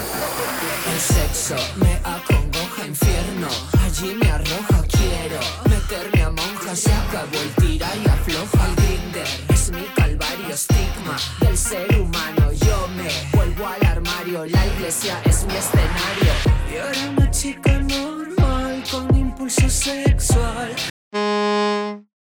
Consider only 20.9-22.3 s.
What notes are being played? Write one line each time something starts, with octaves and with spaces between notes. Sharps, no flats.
G#3